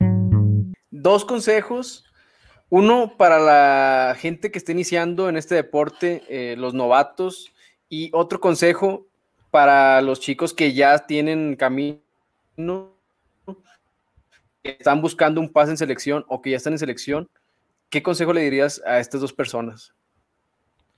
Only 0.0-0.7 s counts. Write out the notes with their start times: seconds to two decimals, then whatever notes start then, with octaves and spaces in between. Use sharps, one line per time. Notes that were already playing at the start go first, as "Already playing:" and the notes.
0.01 G#2 F#3
0.32 G#2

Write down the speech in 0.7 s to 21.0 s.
dos consejos. Uno para la gente que está iniciando en este deporte, eh, los novatos, y otro consejo para los chicos que ya tienen camino, que están buscando un pase en selección o que ya están en selección ¿Qué consejo le dirías a estas dos personas?